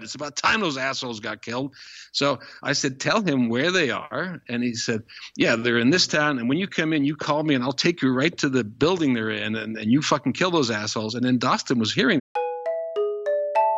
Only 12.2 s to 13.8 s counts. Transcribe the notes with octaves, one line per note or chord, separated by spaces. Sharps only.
B4 G#5
E5
G#4
D5
E5 A5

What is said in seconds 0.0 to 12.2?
It's about time those assholes got killed." So I said, "Tell him where they are." And he said, "Yeah, they're in this town. And when you come in, you call me, and I'll take you right to the building they're in, and, and you fucking kill those assholes." And then Dostum was hearing